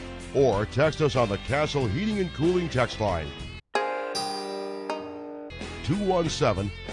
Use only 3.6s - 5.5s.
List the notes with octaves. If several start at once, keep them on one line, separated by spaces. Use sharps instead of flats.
D4 G#4 A#4 C5 F5
G3 G4 G5 D#6
D#4